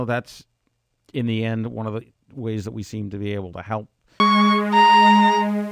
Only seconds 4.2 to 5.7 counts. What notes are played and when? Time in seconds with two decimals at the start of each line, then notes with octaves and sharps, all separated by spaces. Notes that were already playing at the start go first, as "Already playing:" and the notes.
Already playing: G#3 C#6
4.74 A#5